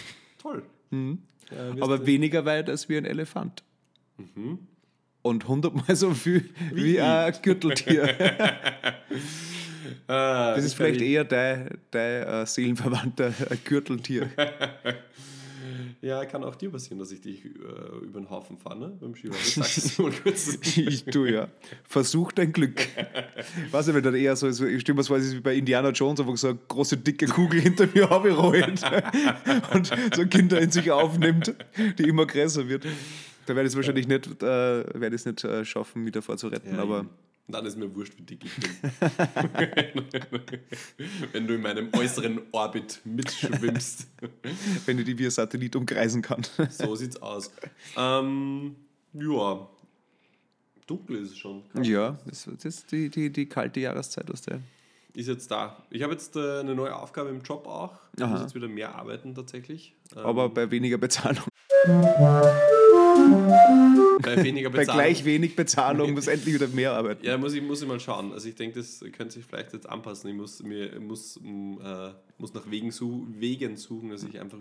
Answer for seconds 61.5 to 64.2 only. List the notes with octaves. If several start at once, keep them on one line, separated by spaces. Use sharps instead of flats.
C#5
F3
E5
D3
D5
A4
F4
C#4
G3
F5
C4
G4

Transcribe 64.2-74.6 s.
Bei weniger bei Bezahlung. gleich wenig Bezahlung muss endlich wieder mehr arbeiten. Ja, muss ich, muss ich mal schauen. Also ich denke, das könnte sich vielleicht jetzt anpassen. Ich muss, mir, muss, m, äh, muss nach Wegen, su Wegen suchen, dass ich einfach